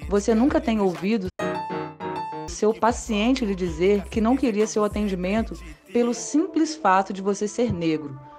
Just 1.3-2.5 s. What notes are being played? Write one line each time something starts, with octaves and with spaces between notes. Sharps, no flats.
F#2 D#3 F#3 D#5
A5
F#2 D#3 F#3
F#2 D#3 F#3 A#5
A5
D#3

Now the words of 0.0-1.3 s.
você nunca tenha ouvido